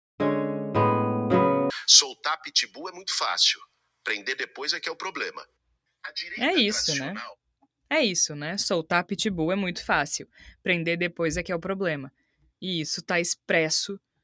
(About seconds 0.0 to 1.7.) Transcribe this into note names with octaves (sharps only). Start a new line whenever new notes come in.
D3 G#3 C#4
A2 G#3 B3
C#3 F#3 B3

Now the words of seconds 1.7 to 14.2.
Soltar pitbull é muito fácil. Prender depois é que é o problema. é isso, né? É isso, né? Soltar pitbull é muito fácil. Prender depois é que é o problema. E isso está expresso